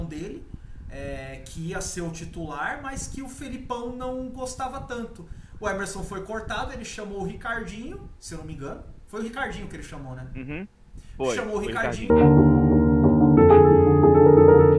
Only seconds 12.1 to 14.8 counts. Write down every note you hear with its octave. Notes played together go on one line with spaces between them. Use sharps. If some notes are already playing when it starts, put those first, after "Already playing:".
Already playing: D#2 A#4
D3
D#2
D3
D#2
D3
D#2
D3
F2 A4
D3 G#4
A4
F2
D3
F2 G#4
A4
D3
A#4
F2 A4
A#4
D3
A4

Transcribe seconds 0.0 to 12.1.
dele, é, que ia ser o titular, mas que o Felipão não gostava tanto. O Emerson foi cortado, ele chamou o Ricardinho, se eu não me engano. Foi o Ricardinho que ele chamou, né? Uhum. Foi, chamou o Ricardinho,